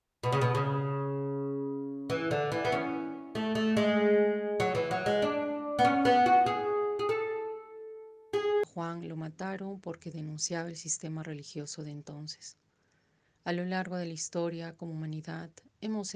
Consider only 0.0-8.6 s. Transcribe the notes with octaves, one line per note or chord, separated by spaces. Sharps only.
B2
C#3
B2
C#3
E3
D3
E3
B3
C#4
A3
A3
G#3
F#3
E3
F#3
G#3
D4
B3
C#4
B3
F#4
G#4
G#4
A4
G#4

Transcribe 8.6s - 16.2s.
Juan lo mataron porque denunciaba el sistema religioso de entonces. A lo largo de la historia, como humanidad, hemos